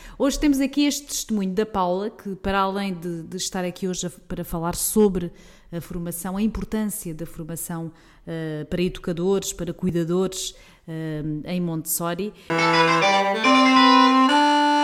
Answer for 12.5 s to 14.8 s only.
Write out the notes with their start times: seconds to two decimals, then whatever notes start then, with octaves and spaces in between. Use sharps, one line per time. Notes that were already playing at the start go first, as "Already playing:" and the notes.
Already playing: E3
12.59 A4
12.73 B4
12.88 C5
13.02 G3 D5
13.12 G3
13.23 G3
13.34 A3
13.44 C4 D5
13.55 D5
13.66 C5
13.76 B4
14.29 D4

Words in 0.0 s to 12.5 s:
Hoje temos aqui este testemunho da Paula, que para além de, de estar aqui hoje para falar sobre a formação, a importância da formação uh, para educadores, para cuidadores uh, em Montessori.